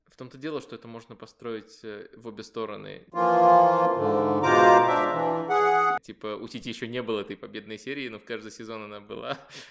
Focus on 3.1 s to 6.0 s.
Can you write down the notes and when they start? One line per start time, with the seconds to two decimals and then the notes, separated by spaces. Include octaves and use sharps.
3.14 E3 F3 A#3 F4
3.96 G#2 D3 A3
4.43 B2 G#3 F4 C5 A#5 D6
4.87 D4 E5
5.12 E3
5.50 G#4 F#5